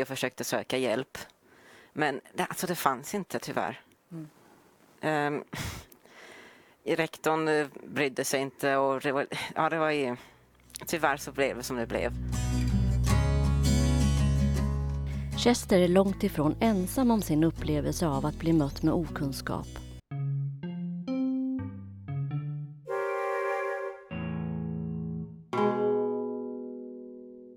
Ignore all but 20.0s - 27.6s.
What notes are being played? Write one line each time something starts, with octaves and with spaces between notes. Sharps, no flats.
C#3
F3
C4
G2
C#3
D3
G4 A#4 C5 C#5
E2 A2 C#5
B2 G#3